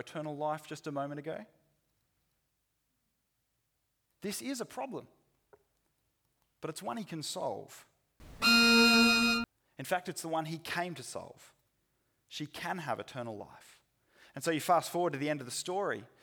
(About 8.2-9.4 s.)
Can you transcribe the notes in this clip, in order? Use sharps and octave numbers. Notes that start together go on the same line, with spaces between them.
A#3 D#6 F6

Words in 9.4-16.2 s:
In fact, it's the one he came to solve. She can have eternal life. And so you fast forward to the end of the story,